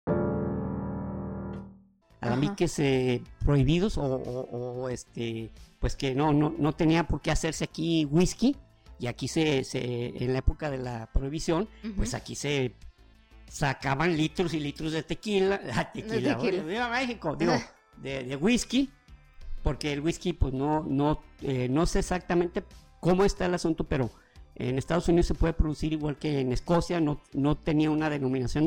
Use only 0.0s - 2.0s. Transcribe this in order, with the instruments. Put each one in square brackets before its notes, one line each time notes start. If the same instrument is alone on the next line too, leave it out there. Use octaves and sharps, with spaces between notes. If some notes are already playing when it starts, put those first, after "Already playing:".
[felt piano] D#1 F2 C#3 A3 C#4 D5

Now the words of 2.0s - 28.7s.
alambiques prohibidos o, este, pues que no, no, no tenía por qué hacerse aquí whisky y aquí se, en la época de la prohibición, pues aquí se sacaban litros y litros de tequila, tequila, de México, digo, de, whisky, porque el whisky, pues no, no, eh, no sé exactamente cómo está el asunto, pero en Estados Unidos se puede producir igual que en Escocia, no, no tenía una denominación